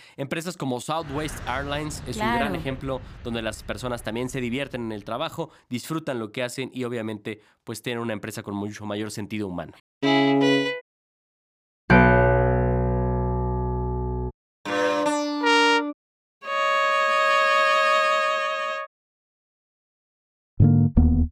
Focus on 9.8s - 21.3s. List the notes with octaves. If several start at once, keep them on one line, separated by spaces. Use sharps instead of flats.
C#3 E4 G#4
B4
B1 F5 F#6 G6 C#7 D7
G2 A#2
D4
A#4
C#5 D#5
G#2 D3 A#3
D1 D#2 A#3 B3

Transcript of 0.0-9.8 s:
Empresas como Southwest Airlines es un gran ejemplo donde las personas también se divierten en el trabajo, disfrutan lo que hacen y obviamente pues tienen una empresa con mucho mayor sentido humano.